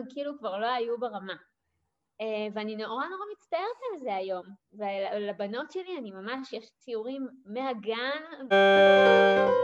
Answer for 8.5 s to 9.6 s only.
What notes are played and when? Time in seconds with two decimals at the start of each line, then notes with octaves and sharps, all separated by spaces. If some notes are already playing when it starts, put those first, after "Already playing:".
Already playing: G3
8.76 D5
8.86 C#5
8.96 C5
9.05 A#4
9.36 C5
9.47 B4